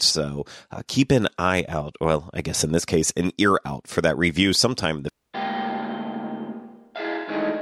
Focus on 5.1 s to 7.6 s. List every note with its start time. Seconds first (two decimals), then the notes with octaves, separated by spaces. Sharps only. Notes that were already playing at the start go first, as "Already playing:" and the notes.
5.34 D2 G#2 A#3 B3 G4 F5
6.96 E4 G#4 E5 F5
7.29 D#3 E3 G#3 A3 D4 D#4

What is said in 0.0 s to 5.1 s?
So uh, keep an eye out. Well, I guess in this case, an ear out for that review sometime in the